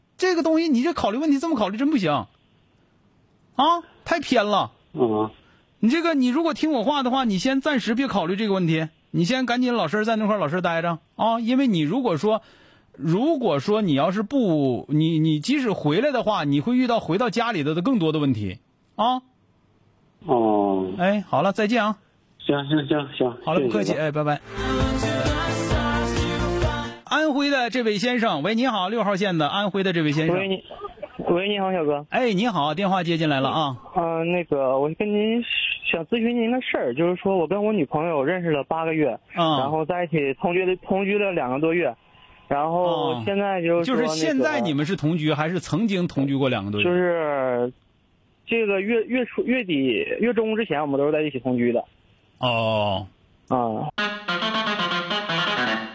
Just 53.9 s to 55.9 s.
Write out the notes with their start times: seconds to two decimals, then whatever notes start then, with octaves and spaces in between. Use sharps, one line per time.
53.99 G#3
54.29 F3
54.42 A3
54.55 A3
54.67 G#3
54.79 F3
54.91 F3
55.11 G#3
55.29 E3
55.38 F3
55.47 G#3
55.57 B2
55.67 A2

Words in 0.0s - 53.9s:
这个东西你这考虑问题这么考虑真不行，啊，太偏了。嗯，你这个你如果听我话的话，你先暂时别考虑这个问题，你先赶紧老实在那块老实待着啊，因为你如果说。如果说你要是不你你即使回来的话，你会遇到回到家里头的更多的问题啊。哦，哎，好了，再见啊。行行行行，好了，不客气，哎，拜拜。安徽的这位先生，喂，你好，六号线的安徽的这位先喂，生，你，喂，你好，小哥。哎，你好，电话接进来了啊。嗯、那个，我跟您想咨询您个事儿，就是说我跟我女朋友认识了八个月，嗯然后在一起同居了同居了两个多月，然后哦现在就是就是现在你们是同居，还是曾经同居过两个多月？就是这个月月初月底月中之前，我们都是在一起同居的哦，啊。